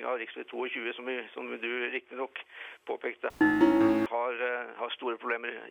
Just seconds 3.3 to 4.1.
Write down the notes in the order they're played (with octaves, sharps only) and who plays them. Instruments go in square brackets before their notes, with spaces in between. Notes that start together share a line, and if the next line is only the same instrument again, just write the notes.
[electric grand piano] A1 [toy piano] D#4
[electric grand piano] C#4 [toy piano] E4
[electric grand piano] A2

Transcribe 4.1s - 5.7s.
har, eh, har, store problemer